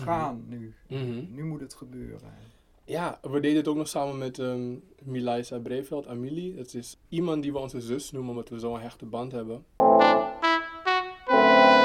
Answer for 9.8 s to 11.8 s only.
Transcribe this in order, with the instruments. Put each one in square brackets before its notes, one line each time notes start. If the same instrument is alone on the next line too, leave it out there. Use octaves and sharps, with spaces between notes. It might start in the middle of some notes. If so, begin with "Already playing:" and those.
Already playing: [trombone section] B1 A2 E3 A3 C4
[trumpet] D4
E4
F#4
[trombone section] F#2 D3 A3 C4 [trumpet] B4